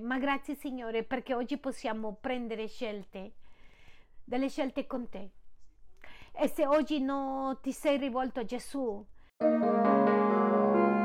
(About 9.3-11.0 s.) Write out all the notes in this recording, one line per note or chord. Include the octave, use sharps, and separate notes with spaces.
A#3 D#4
G#3 A#3
C#3 G#3
G#3 A#3
F#3
C#2
F4